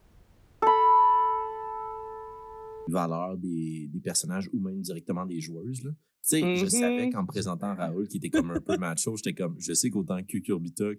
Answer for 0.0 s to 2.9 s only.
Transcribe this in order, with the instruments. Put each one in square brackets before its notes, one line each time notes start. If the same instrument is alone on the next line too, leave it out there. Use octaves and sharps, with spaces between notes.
[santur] A4 B5